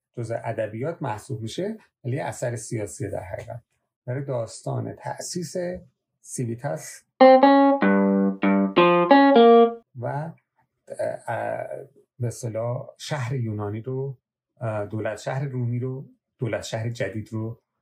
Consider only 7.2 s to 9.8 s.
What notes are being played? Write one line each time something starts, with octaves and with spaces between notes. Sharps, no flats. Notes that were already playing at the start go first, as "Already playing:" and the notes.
C4
C#4
G2
G2
F3
C#4
A#3